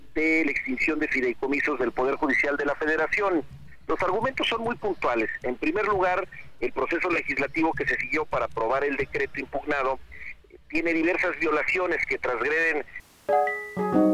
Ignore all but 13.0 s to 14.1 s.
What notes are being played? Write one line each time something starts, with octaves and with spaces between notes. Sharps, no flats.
G#4 D5 F#5
B6
F#3 G#4
G3 C4 D#4 F#4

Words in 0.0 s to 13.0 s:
de la extinción de fideicomisos del Poder Judicial de la Federación. Los argumentos son muy puntuales. En primer lugar, el proceso legislativo que se siguió para aprobar el decreto impugnado tiene diversas violaciones que transgreden